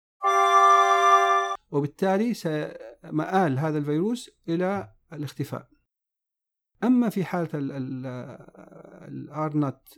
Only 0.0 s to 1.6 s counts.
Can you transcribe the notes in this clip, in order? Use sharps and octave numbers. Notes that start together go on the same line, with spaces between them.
G4 D5 F5 G5 C6 D6